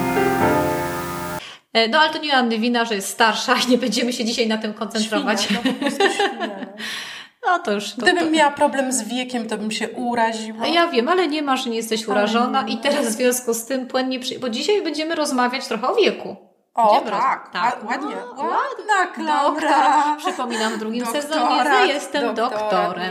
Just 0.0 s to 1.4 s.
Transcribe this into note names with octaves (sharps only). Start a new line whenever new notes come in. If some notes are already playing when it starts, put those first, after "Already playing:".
Already playing: C2 C3 F3 F4
G4
F2 D3 F3 A4